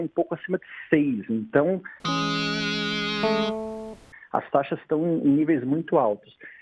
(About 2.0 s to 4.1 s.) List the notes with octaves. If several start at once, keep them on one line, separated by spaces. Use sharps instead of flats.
E3 G#3 C#4
A3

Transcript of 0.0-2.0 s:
um pouco acima de 6%. Então,